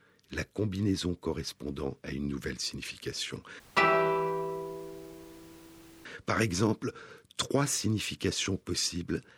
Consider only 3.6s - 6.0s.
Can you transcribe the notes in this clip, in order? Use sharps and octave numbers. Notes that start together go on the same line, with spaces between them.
E3 G4 E5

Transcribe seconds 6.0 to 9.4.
Par exemple, trois significations possibles